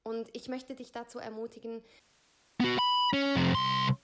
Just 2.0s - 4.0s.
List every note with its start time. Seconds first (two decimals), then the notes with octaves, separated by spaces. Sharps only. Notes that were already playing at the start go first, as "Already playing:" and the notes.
2.60 B3 F#4
2.79 B5
3.13 C#4
3.35 F2 C3
3.55 C2 C6